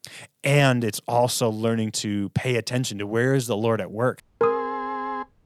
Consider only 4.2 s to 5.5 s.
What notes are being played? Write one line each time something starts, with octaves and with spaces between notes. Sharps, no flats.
C4 G#4 A#4 D#6